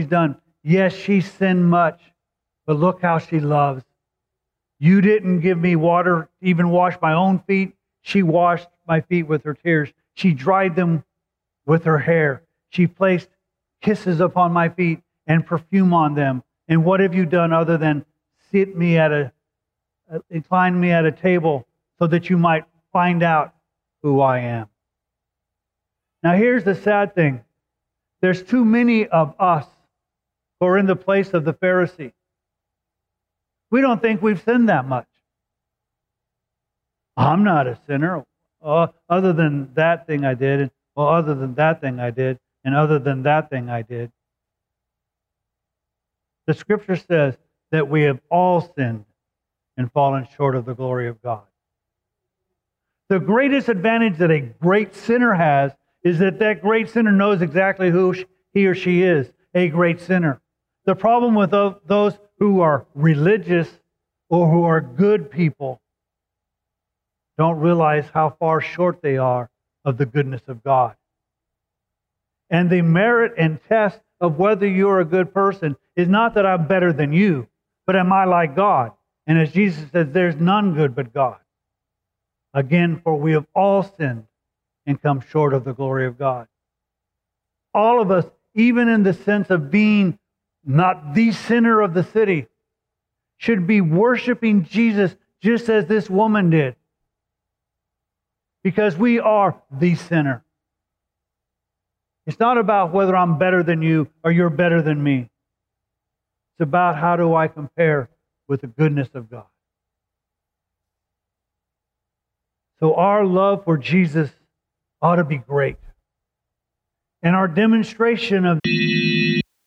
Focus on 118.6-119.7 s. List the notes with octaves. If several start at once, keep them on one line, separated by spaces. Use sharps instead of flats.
D#3 E3 G#3 A3 B3 F4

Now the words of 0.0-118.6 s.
done. Yes, she sinned much, but look how she loves. You didn't give me water, even wash my own feet. She washed my feet with her tears. She dried them with her hair. She placed kisses upon my feet and perfume on them. And what have you done other than sit me at a, uh, incline me at a table so that you might find out who I am? Now, here's the sad thing there's too many of us who are in the place of the Pharisee. We don't think we've sinned that much. I'm not a sinner. Oh, other than that thing I did, and, well, other than that thing I did, and other than that thing I did. The scripture says that we have all sinned and fallen short of the glory of God. The greatest advantage that a great sinner has is that that great sinner knows exactly who he or she is a great sinner. The problem with those who are religious or who are good people don't realize how far short they are of the goodness of God. And the merit and test of whether you're a good person is not that I'm better than you, but am I like God? And as Jesus says, there's none good but God. Again, for we have all sinned and come short of the glory of God. All of us, even in the sense of being not the sinner of the city, should be worshiping Jesus just as this woman did because we are the sinner. It's not about whether I'm better than you or you're better than me. It's about how do I compare with the goodness of God. So our love for Jesus ought to be great. And our demonstration of